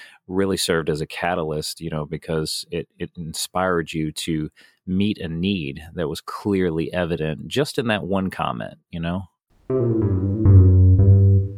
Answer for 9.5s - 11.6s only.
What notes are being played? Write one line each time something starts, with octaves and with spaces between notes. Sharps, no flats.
C3
A#2
A2
G2
F#2
G2
A2
G2
F#2
G2